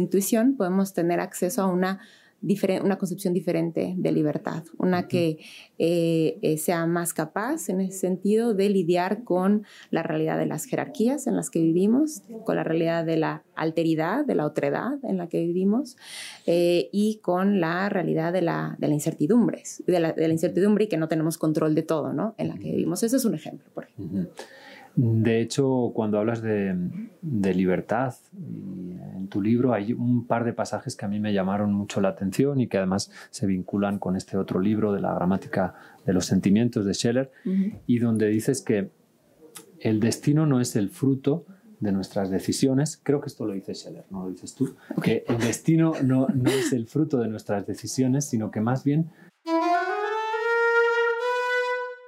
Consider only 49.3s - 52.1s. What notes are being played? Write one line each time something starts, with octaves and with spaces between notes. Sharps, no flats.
E4
F4
F#4
G#4
A4
A#4
B4